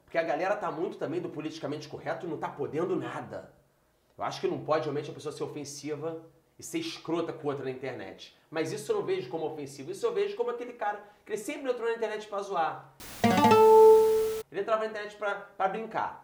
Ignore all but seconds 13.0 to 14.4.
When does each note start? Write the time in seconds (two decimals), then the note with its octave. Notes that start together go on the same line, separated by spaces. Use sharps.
13.24 A#3
13.30 F#3
13.37 D4
13.44 A#3
13.51 A4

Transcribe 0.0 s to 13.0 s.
Porque a galera tá muito também do politicamente correto e não tá podendo nada. Eu acho que não pode realmente a pessoa ser ofensiva e ser escrota com outra na internet. Mas isso eu não vejo como ofensivo. Isso eu vejo como aquele cara que ele sempre entrou na internet pra zoar.